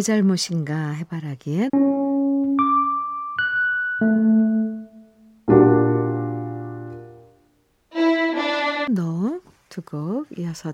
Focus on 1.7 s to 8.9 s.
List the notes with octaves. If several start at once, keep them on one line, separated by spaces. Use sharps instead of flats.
C#4
D6
F#6
A3
A#2 G3 D4 F#4 A#4
E4
D4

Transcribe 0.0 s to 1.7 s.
잘못인가 해바라기에